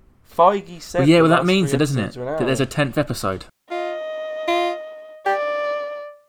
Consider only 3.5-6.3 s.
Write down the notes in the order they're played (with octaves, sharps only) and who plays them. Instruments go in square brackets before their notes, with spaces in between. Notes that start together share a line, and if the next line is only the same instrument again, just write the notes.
[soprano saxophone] F4 [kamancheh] D#5
[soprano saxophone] F4
[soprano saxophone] G4 [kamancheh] D5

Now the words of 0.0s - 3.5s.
Feige said. Well, yeah, well that means three it, doesn't it? episodes are an That there's a tenth episode.